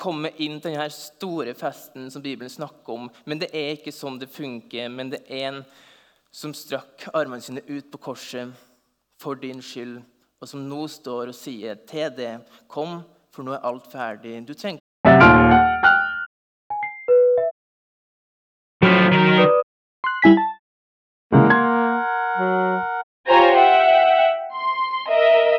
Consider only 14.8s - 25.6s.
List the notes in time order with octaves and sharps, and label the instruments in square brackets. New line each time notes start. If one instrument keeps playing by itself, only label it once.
[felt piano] F#2 C3 E5 F#5 A6
D#1 D#2 F4 C6 F6 D7
F#5
G5 F6 F#6
[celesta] G#5
C7
B4
E5
[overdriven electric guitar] A2 F3 [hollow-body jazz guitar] F#3 [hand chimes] F#4 F6 B6
[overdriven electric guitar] D#3 A#4
[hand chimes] B4 D5 D#6
[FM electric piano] C6 F#6
G3 E4 G#5 B6
A5
[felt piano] C#3 E3 G#3 [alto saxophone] A#3 [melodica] A#4 F#5
[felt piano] C6 G#6
[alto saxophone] F#3
[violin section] F4 G4 C5 C#5 G#5 A#5
E5 F#5 G5
C6
A#4 D#5 E5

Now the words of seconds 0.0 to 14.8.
komme inn til denne store festen som Bibelen snakker om. Men det er ikke sånn det funker. Men det er en som strakk armene sine ut på korset for din skyld, og som nå står og sier til det, kom, for nå er alt ferdig. Du trenger